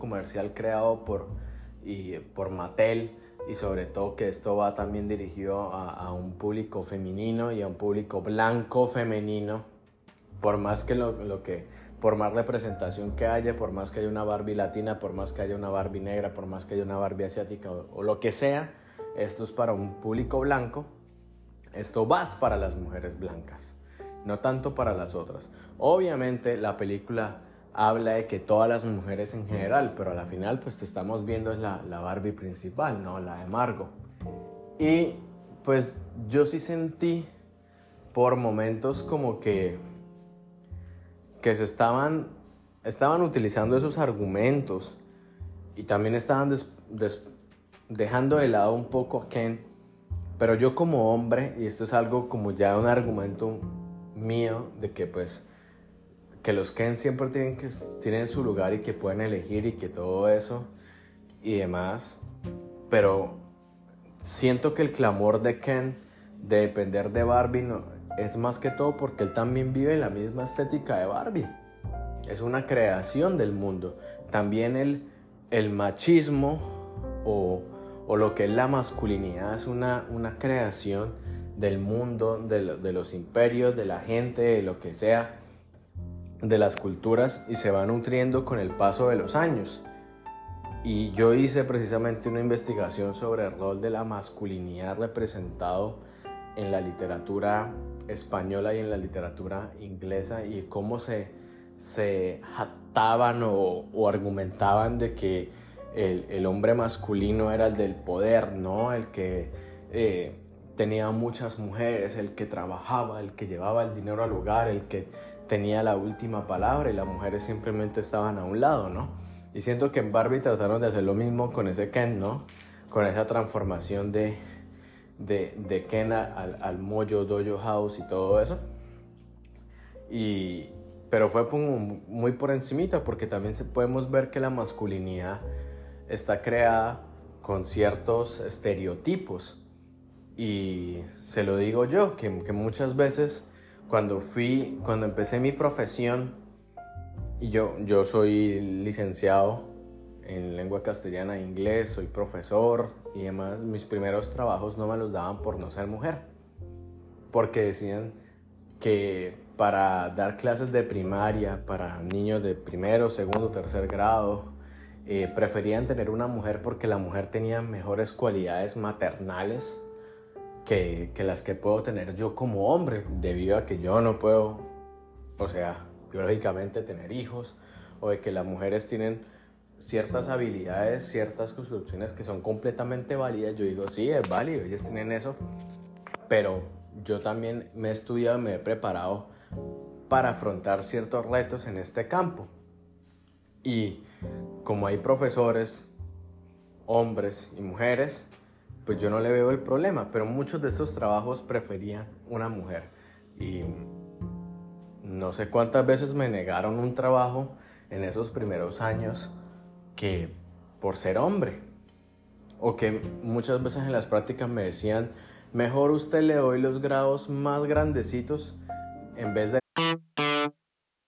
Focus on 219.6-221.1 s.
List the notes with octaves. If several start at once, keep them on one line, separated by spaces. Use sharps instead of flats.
E3
D3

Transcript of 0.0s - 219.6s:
comercial creado por, y, por Mattel y sobre todo que esto va también dirigido a, un público femenino y a un público blanco femenino, por más que lo que por más representación que haya, por más que haya una Barbie latina, por más que haya una Barbie negra, por más que haya una Barbie asiática o, lo que sea, esto es para un público blanco, esto va para las mujeres blancas, no tanto para las otras. Obviamente la película habla de que todas las mujeres en general, pero a la final pues te estamos viendo es la, la Barbie principal, ¿no? La de Margot. Y pues yo sí sentí por momentos como que que se estaban, estaban utilizando esos argumentos y también estaban dejando de lado un poco a Ken, pero yo como hombre, y esto es algo como ya un argumento mío de que pues que los Ken siempre tienen, que, tienen su lugar y que pueden elegir y que todo eso y demás, pero siento que el clamor de Ken de depender de Barbie no, es más que todo porque él también vive la misma estética de Barbie. Es una creación del mundo. También el, el machismo o, o, lo que es la masculinidad es una, una creación del mundo, de, de los imperios, de la gente, de lo que sea, de las culturas y se va nutriendo con el paso de los años. Y yo hice precisamente una investigación sobre el rol de la masculinidad representado en la literatura española y en la literatura inglesa y cómo se, se jactaban o, argumentaban de que el, hombre masculino era el del poder, ¿no? El que eh, tenía muchas mujeres, el que trabajaba, el que llevaba el dinero al hogar, el que tenía la última palabra y las mujeres simplemente estaban a un lado, ¿no? Y siento que en Barbie trataron de hacer lo mismo con ese Ken, ¿no? Con esa transformación de, de, de Ken al, al Mojo Dojo House y todo eso. Y, pero fue muy por encimita porque también podemos ver que la masculinidad está creada con ciertos estereotipos. Y se lo digo yo, que, que muchas veces cuando fui, cuando empecé mi profesión, y yo, yo soy licenciado en lengua castellana e inglés, soy profesor y demás, mis primeros trabajos no me los daban por no ser mujer. Porque decían que para dar clases de primaria, para niños de primero, segundo, tercer grado, eh, preferían tener una mujer porque la mujer tenía mejores cualidades maternales que, que las que puedo tener yo como hombre, debido a que yo no puedo, o sea, biológicamente tener hijos, o de que las mujeres tienen ciertas habilidades, ciertas construcciones que son completamente válidas. Yo digo, sí, es válido, ellos tienen eso, pero yo también me he estudiado, me he preparado para afrontar ciertos retos en este campo. Y como hay profesores, hombres y mujeres, pues yo no le veo el problema, pero muchos de estos trabajos preferían una mujer. Y no sé cuántas veces me negaron un trabajo en esos primeros años que por ser hombre. O que muchas veces en las prácticas me decían, mejor usted le doy los grados más grandecitos en vez de